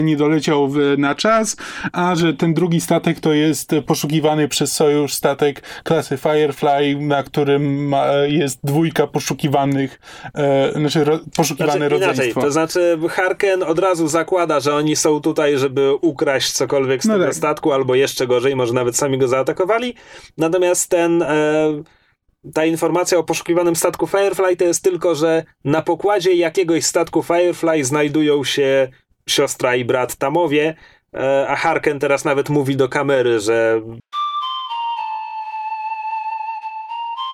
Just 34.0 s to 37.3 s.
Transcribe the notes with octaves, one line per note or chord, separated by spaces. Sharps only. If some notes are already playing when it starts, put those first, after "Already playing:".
D6
C6
A#5
A5
A5
A#5
C6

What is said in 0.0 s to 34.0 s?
nie doleciał w, na czas, a że ten drugi statek to jest poszukiwany przez Sojusz statek klasy Firefly, na którym ma, jest dwójka poszukiwanych, e, znaczy ro, poszukiwane Znaczy, inaczej, rodzeństwo. to znaczy Harken od razu zakłada, że oni są tutaj, żeby ukraść cokolwiek z No tego tak. statku, albo jeszcze gorzej, może nawet sami go zaatakowali. Natomiast ten, e, ta informacja o poszukiwanym statku Firefly to jest tylko, że na pokładzie jakiegoś statku Firefly znajdują się siostra i brat Tamowie, e, a Harken teraz nawet mówi do kamery, że